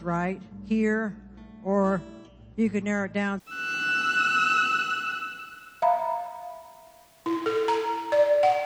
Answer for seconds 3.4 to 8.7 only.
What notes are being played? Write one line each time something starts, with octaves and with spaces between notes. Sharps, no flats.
E6 F#6
E5 F5 A#5 B5
E4
A4
A#5
D5
F#5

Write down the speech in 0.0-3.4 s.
right? Here, or you could narrow it down,